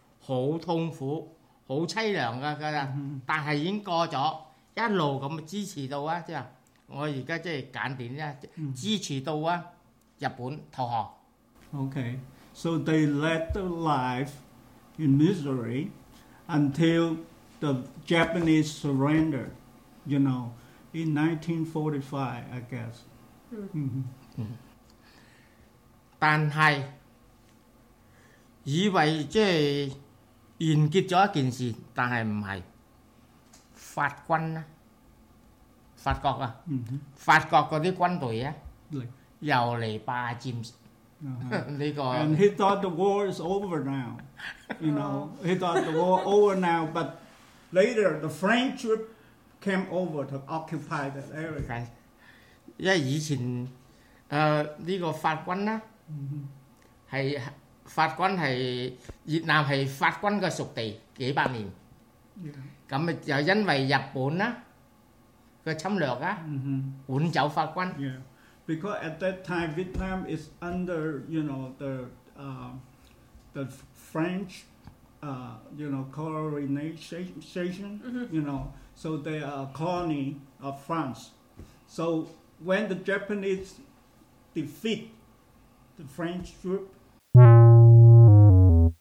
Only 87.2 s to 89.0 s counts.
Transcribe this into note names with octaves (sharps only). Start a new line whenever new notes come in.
B2
A#2
G#2
F#2
E2